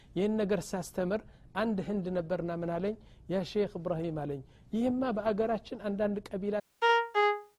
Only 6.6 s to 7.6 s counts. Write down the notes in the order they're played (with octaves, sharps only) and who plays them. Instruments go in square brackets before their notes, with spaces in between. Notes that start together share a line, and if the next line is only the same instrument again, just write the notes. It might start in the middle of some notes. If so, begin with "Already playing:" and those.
[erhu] A#4
G#4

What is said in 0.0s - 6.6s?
ይህን ነገር ሳስተምር አንድ ህንድ ነበርና ምን አለኝ? ያ ሼክ እብራሂም አለኝ። ይህማ በአገራችን አንዳንድ ቀቢላ